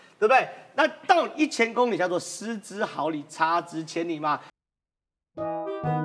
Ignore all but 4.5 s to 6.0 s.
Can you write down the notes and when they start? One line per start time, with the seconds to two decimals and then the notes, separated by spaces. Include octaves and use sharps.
5.37 E3 E4 D#5
5.66 G4
5.84 D#3 B3 B4